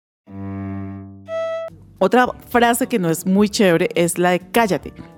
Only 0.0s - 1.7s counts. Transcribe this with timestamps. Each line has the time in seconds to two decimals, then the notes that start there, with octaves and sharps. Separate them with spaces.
0.30 G2
1.28 E5